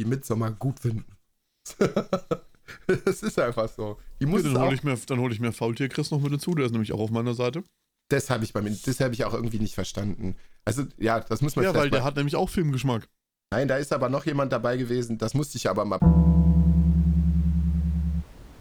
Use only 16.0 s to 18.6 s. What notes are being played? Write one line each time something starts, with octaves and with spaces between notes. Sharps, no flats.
D2 E3 F3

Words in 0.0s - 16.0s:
Midsommar gut finden. das ist einfach so. Die muss ja, dann hole ich mir, hol ich mir Faultier Chris noch mit dazu, der ist nämlich auch auf meiner Seite. Das habe ich bei mir, das habe ich auch irgendwie nicht verstanden. Also, ja, das muss man Ja, weil der hat nämlich auch Filmgeschmack. Nein, da ist aber noch jemand dabei gewesen, das musste ich aber mal